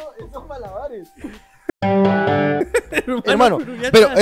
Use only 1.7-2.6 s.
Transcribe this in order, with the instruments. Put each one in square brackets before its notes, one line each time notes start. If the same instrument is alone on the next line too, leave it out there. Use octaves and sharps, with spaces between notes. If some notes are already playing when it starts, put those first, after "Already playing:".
[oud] G3
E3
D3